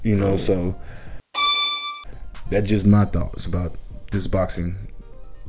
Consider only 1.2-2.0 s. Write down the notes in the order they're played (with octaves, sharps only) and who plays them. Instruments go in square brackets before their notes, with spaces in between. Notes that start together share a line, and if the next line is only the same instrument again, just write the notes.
[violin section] D6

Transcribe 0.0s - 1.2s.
You know, so